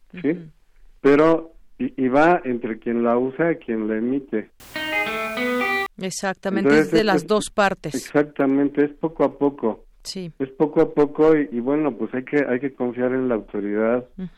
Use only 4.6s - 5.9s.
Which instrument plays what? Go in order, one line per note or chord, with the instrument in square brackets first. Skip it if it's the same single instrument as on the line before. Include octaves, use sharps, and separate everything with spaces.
[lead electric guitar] D#4
G#4
A3
B3
G4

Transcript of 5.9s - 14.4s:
Exactamente, es de las dos partes. Exactamente, es poco a poco. Sí. Es poco a poco y, bueno, pues hay que hay que confiar en la autoridad